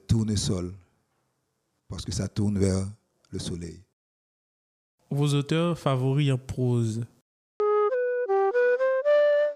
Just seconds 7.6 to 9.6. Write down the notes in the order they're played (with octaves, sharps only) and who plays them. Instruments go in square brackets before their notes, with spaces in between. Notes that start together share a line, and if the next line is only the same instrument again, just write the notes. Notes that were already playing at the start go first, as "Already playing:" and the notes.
Already playing: [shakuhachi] G#4
C5
B4
G4
B4
C5
D5